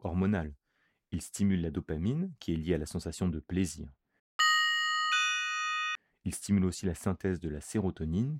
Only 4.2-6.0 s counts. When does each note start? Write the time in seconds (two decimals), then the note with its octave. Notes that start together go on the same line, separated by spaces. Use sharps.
4.39 D#6 A#6 F#7
5.12 F#6 D#7 F#7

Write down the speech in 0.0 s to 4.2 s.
hormonal. Il stimule la dopamine, qui est liée à la sensation de plaisir.